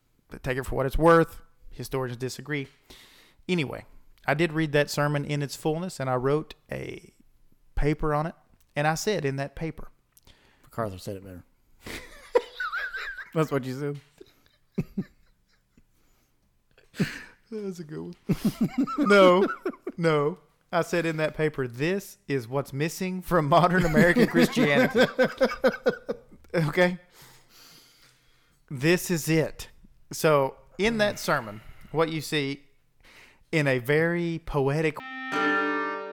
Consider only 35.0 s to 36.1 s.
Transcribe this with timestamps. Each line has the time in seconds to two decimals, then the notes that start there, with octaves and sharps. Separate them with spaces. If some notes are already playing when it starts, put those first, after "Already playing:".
Already playing: C4
35.31 G3 D4 D#4 A4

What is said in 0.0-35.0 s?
take it for what it's worth. Historians disagree. Anyway, I did read that sermon in its fullness, and I wrote a paper on it. And I said in that paper, MacArthur said it better. That's what you said. That's a good one. no, no. I said in that paper, this is what's missing from modern American Christianity. okay? This is it. So, in that sermon, what you see in a very poetic